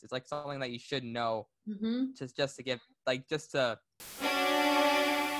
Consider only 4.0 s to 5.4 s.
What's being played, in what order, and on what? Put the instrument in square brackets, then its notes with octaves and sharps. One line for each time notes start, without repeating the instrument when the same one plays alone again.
[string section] C#4 D4 F#4